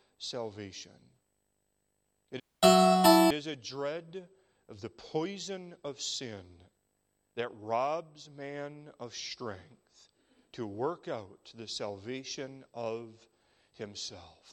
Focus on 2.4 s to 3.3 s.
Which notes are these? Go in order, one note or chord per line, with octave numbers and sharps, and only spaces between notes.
F#3 E5
E4 A5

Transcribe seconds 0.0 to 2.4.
salvation. It